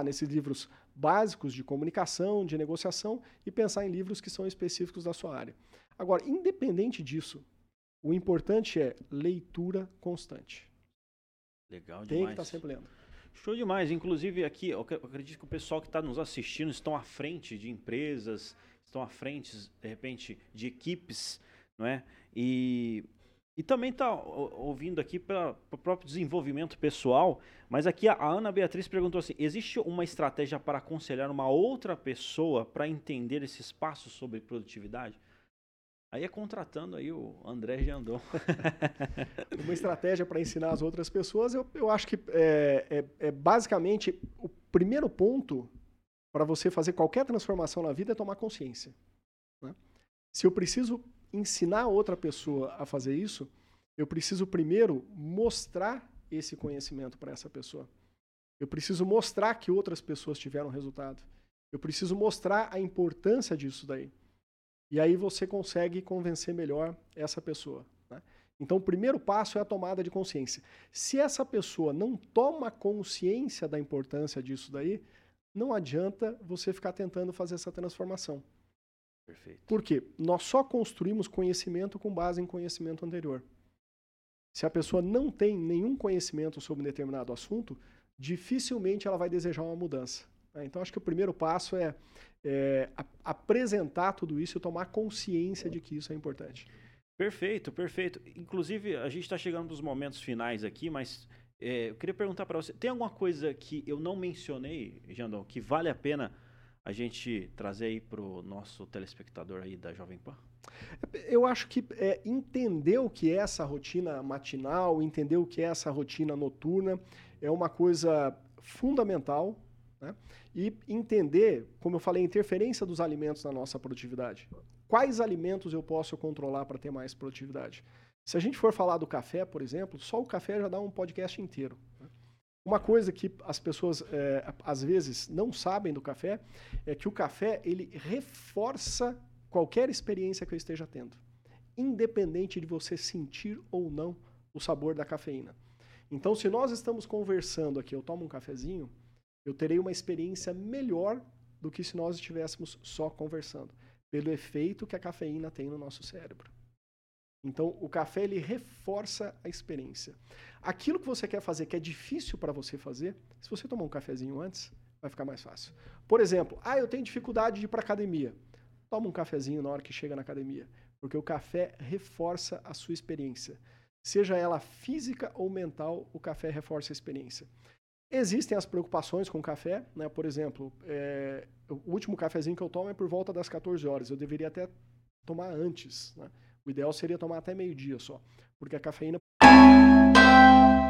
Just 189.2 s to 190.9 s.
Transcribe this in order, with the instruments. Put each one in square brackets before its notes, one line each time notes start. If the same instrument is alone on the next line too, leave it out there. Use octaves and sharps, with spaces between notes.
[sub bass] C#2 [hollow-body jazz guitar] C4 C#5 A5 [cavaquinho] E4 G#5
[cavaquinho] C5 E5 G5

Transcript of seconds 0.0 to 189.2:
nesses livros básicos de comunicação, de negociação e pensar em livros que são específicos da sua área. Agora, independente disso, o importante é leitura constante. Legal demais. Tem que estar tá sempre lendo. Show demais. Inclusive aqui, eu acredito que o pessoal que está nos assistindo estão à frente de empresas, estão à frente, de repente, de equipes, não é? E, e também está ouvindo aqui para o próprio desenvolvimento pessoal. Mas aqui a Ana Beatriz perguntou assim: existe uma estratégia para aconselhar uma outra pessoa para entender esses passos sobre produtividade? Aí é contratando aí o André Jandon. Uma estratégia para ensinar as outras pessoas, eu, eu acho que é, é, é basicamente o primeiro ponto para você fazer qualquer transformação na vida é tomar consciência. Né? Se eu preciso ensinar outra pessoa a fazer isso, eu preciso primeiro mostrar esse conhecimento para essa pessoa. Eu preciso mostrar que outras pessoas tiveram resultado. Eu preciso mostrar a importância disso daí. E aí você consegue convencer melhor essa pessoa. Né? Então, o primeiro passo é a tomada de consciência. Se essa pessoa não toma consciência da importância disso daí, não adianta você ficar tentando fazer essa transformação. Perfeito. Por quê? Nós só construímos conhecimento com base em conhecimento anterior. Se a pessoa não tem nenhum conhecimento sobre um determinado assunto, dificilmente ela vai desejar uma mudança. Né? Então, acho que o primeiro passo é, é apresentar tudo isso e tomar consciência de que isso é importante. Perfeito, perfeito. Inclusive, a gente está chegando nos momentos finais aqui, mas é, eu queria perguntar para você: tem alguma coisa que eu não mencionei, Jandão, que vale a pena a gente trazer aí para o nosso telespectador aí da Jovem Pan? Eu acho que é, entender o que é essa rotina matinal, entender o que é essa rotina noturna, é uma coisa fundamental né? E entender, como eu falei, a interferência dos alimentos na nossa produtividade. Quais alimentos eu posso controlar para ter mais produtividade? Se a gente for falar do café, por exemplo, só o café já dá um podcast inteiro. Né? Uma coisa que as pessoas é, às vezes não sabem do café é que o café ele reforça qualquer experiência que eu esteja tendo, independente de você sentir ou não o sabor da cafeína. Então, se nós estamos conversando aqui, eu tomo um cafezinho, eu terei uma experiência melhor do que se nós estivéssemos só conversando, pelo efeito que a cafeína tem no nosso cérebro. Então, o café ele reforça a experiência. Aquilo que você quer fazer que é difícil para você fazer, se você tomar um cafezinho antes, vai ficar mais fácil. Por exemplo, ah, eu tenho dificuldade de ir para academia. Toma um cafezinho na hora que chega na academia, porque o café reforça a sua experiência. Seja ela física ou mental, o café reforça a experiência. Existem as preocupações com o café, né? Por exemplo, é, o último cafezinho que eu tomo é por volta das 14 horas. Eu deveria até tomar antes, né? O ideal seria tomar até meio-dia só, porque a cafeína